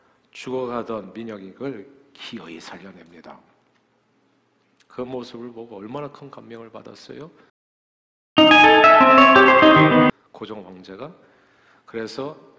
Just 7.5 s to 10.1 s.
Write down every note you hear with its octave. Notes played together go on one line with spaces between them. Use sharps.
D#4
G#5
A4
E5
C4
C#5
G4
C5
D#4
D#3
B3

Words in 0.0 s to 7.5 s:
죽어가던 민영익을 기어이 살려냅니다. 그 모습을 보고 얼마나 큰 감명을 받았어요?